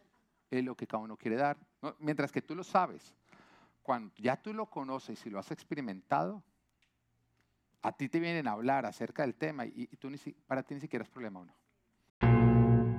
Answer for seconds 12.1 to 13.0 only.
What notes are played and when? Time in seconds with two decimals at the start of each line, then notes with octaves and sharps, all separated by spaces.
12.23 B1 A#2